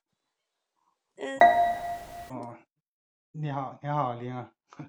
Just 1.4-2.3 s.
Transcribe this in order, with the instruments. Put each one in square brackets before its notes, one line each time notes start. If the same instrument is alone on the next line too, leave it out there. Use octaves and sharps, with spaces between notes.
[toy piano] F5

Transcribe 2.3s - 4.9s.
哦，你好，你好，林啊。